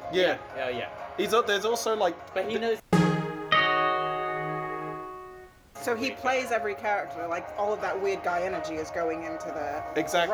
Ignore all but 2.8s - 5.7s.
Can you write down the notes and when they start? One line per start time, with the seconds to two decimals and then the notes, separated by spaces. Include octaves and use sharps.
2.93 D#3 F3 G#4
3.52 F#4 C#5 D#5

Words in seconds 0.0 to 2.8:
yeah. Yeah, yeah. He's al- there's also like But he knows.